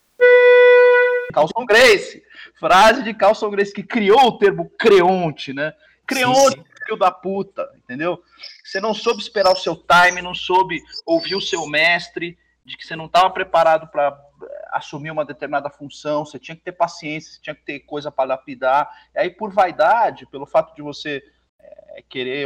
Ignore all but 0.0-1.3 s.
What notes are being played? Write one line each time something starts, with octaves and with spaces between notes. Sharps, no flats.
B4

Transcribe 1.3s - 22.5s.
Carlson Grace. Frase de Carlson Grace, que criou o termo Creonte, né? Creonte, sim, sim. filho da puta, entendeu? Você não soube esperar o seu time, não soube ouvir o seu mestre, de que você não estava preparado para eh, assumir uma determinada função, você tinha que ter paciência, você tinha que ter coisa para lapidar. E aí, por vaidade, pelo fato de você é, querer